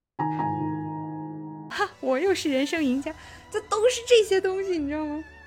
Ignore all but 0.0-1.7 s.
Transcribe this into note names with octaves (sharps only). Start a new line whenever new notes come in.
D#3 G#5 A#5
G#2 G#5 A#5
D#3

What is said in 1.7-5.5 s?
哈，我又是人生赢家，这都是这些东西，你知道吗？